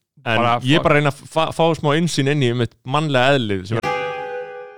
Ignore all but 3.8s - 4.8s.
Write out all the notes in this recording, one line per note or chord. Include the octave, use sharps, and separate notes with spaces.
G4 G#4 B4